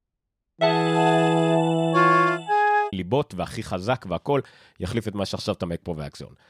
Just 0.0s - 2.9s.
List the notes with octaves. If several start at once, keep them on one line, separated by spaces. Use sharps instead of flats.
E3 G#4 E5 F#5 A5
F4 C#5
G#4 G#5